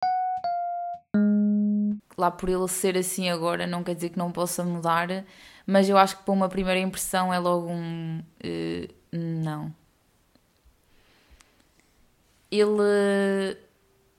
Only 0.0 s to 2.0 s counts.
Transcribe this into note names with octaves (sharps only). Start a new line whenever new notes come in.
F#5
F5
G#3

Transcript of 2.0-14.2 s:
lá por ele ser assim agora, não quer dizer que não possa mudar, mas eu acho que para uma primeira impressão é logo um uh, não. Ele